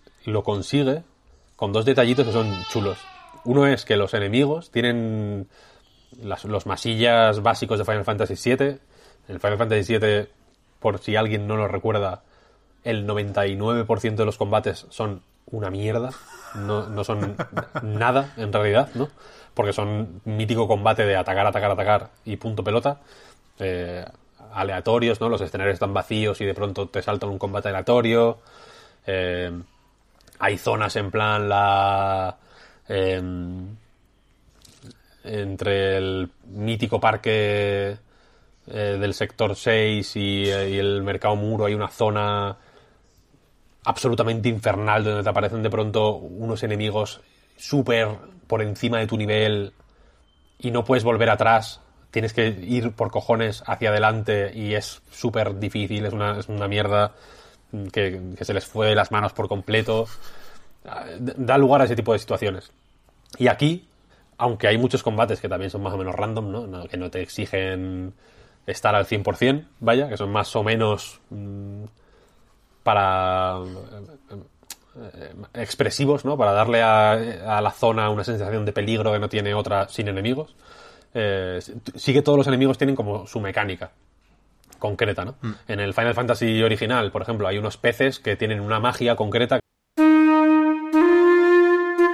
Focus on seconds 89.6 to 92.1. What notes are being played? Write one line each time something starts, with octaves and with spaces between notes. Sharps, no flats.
D#4
D#4
F4
F4